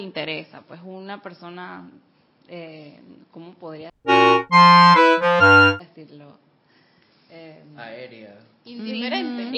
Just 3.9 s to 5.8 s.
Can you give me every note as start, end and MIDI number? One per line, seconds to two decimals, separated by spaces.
4.08 4.35 46
4.08 4.35 61
4.08 4.35 66
4.08 4.35 70
4.52 4.94 53
4.52 4.94 84
4.95 5.13 64
4.95 5.13 71
5.20 5.38 53
5.41 5.69 43
5.41 5.69 89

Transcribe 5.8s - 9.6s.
decirlo? Eh, Aérea. Indiferente.